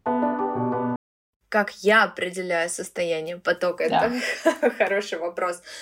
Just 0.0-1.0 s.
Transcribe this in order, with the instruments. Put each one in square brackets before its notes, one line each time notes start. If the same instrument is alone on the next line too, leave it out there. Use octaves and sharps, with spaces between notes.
[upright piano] B3 [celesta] E5 A5
[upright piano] D4 [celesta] E5 A5
[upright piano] G4 [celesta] A5 D6
[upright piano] B2
[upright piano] B3 [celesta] A5 D6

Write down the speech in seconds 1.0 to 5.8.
Как я определяю состояние потока? Да. Это хороший вопрос.